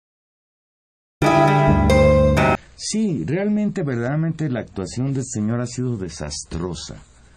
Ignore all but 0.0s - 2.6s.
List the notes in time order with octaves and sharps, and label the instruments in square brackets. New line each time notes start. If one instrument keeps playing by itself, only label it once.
[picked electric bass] D3 [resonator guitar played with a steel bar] G3 G#3 E4
[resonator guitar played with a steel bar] G3
[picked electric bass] D2 G2
[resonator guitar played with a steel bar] C5
G#2 C3 F#3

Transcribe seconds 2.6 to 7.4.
Sí, realmente, verdaderamente la actuación del señor ha sido desastrosa.